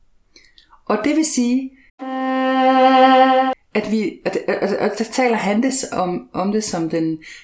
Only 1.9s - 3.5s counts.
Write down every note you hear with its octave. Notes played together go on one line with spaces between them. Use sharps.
C4